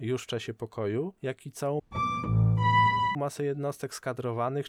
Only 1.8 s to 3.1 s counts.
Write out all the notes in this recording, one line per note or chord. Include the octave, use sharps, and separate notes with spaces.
D6
A1
B5